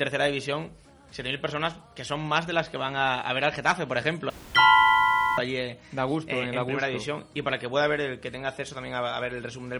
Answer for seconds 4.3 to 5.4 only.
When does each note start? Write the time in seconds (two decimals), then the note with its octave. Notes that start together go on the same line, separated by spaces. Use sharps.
4.55 A5 B5 C6 F6 B6 G7